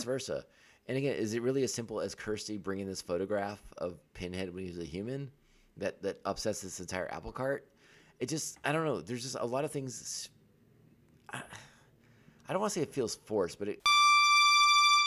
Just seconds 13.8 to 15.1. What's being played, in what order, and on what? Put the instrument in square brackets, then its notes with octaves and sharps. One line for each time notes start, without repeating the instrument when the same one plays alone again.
[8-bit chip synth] D6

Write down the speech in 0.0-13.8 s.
versa. And again, is it really as simple as Kirsty bringing this photograph of Pinhead when he was a human that that upsets this entire apple cart? It just, I don't know. There's just a lot of things. I, I don't want to say it feels forced, but it,